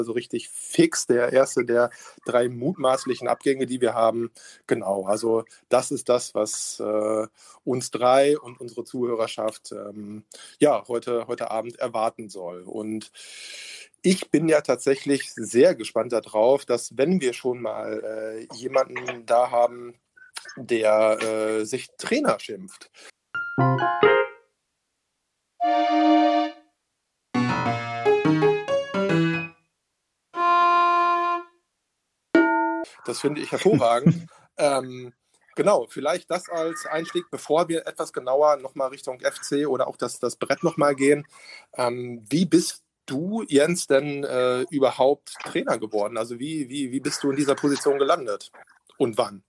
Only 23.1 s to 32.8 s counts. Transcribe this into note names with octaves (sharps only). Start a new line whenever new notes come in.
F6
C3 F4 B5
F4 G#5 F#6
G#4 A#4 C5
D#4 D5 F5
B2
F1
A#2
G#4
D#3
G#4
C#5
G3
E3
D#7
F4
E4